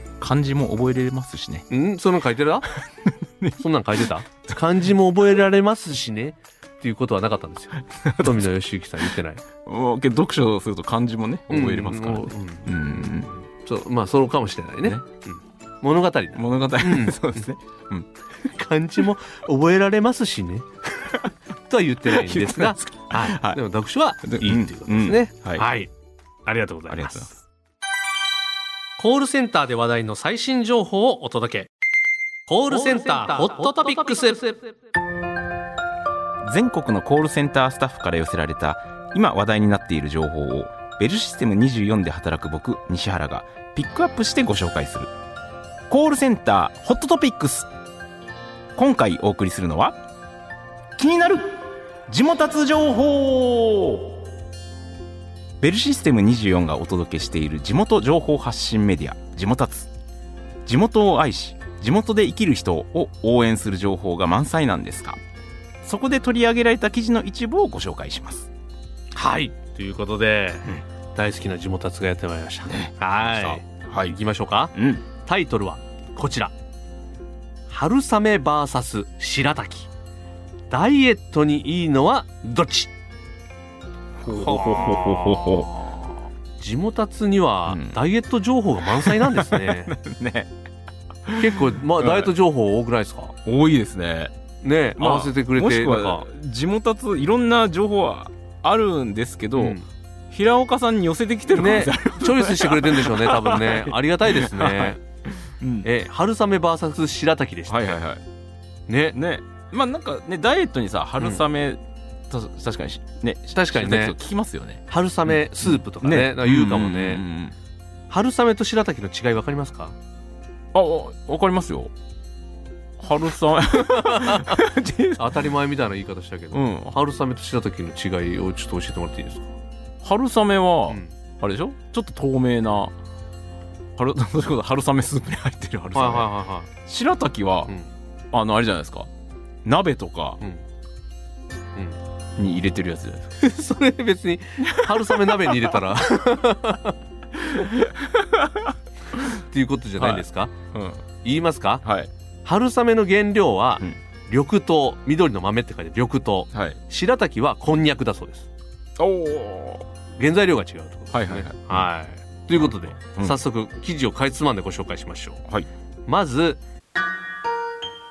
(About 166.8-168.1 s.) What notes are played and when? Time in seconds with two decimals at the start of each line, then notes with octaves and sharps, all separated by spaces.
166.96 D6 F#6 G#6 A#6
167.44 A#4
167.82 G7